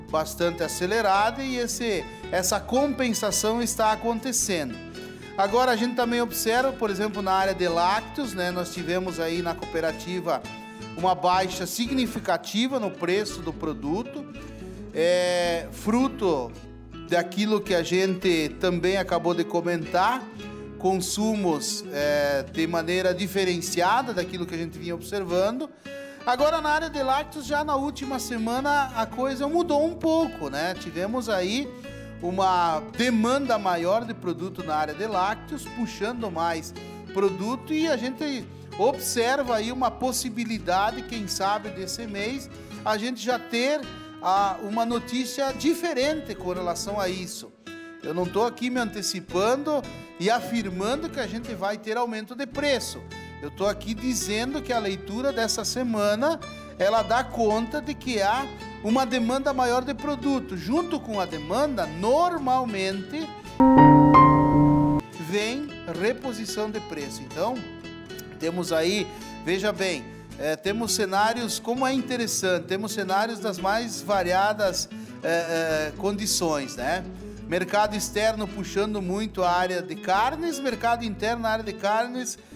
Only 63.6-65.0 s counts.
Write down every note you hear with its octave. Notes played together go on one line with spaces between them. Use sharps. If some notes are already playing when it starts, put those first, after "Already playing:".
Already playing: C4 A#5
D3 A#5
D3 C6
D3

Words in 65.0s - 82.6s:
vem reposição de preço. Então, temos aí, veja bem, eh, temos cenários, como é interessante, temos cenários das mais variadas eh, eh, condições, né? Mercado externo puxando muito a área de carnes, mercado interno na área de carnes